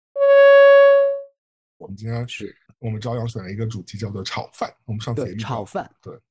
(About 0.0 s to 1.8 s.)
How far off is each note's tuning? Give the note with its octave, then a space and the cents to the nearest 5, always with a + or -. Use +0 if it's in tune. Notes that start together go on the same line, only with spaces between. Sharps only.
C#5 +10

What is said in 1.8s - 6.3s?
我们今天是我们朝阳选了一个主题叫做炒饭。我们上次也炒饭对。